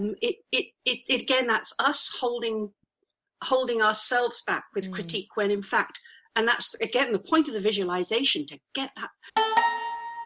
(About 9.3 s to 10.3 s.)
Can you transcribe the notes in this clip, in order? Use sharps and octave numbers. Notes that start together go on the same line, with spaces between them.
A4
A#5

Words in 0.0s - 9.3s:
Um, it, it, it, again, that's us holding, holding ourselves back with mm. critique when in fact, and that's again the point of the visualization to get that